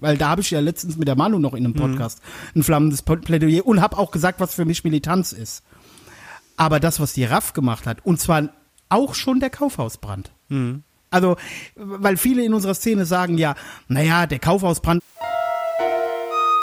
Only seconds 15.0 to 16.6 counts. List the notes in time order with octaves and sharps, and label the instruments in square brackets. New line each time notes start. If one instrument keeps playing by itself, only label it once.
[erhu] E5 [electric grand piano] F5 A#5
[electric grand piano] F4 A#4 F#5
[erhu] D#6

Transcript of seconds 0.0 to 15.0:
Weil da habe ich ja letztens mit der Manu noch in einem Podcast ein flammendes Plädoyer und habe auch gesagt, was für mich Militanz ist. Aber das, was die RAF gemacht hat, und zwar auch schon der Kaufhausbrand. Also, weil viele in unserer Szene sagen ja, naja, der Kaufhausbrand